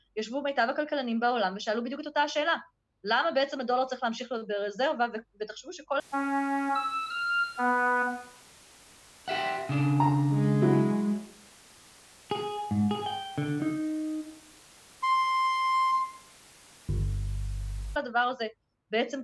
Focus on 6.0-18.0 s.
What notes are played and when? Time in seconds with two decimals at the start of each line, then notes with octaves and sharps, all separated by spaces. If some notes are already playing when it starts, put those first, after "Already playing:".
6.13 C#4
6.75 E6
7.10 F6
7.58 B3
9.28 G4 E5 F#5
9.69 C#3 D4
10.00 A#5
10.32 G#3
10.62 F#3 E4
12.31 G#4
12.71 G#2
12.91 G#4
13.06 G5
13.38 D3
13.62 D#4
15.03 C6
16.89 G1